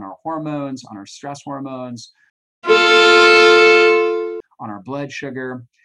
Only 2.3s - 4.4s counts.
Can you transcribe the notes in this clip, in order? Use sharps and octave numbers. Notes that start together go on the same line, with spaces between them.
F4 A4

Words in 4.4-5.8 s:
on our blood sugar.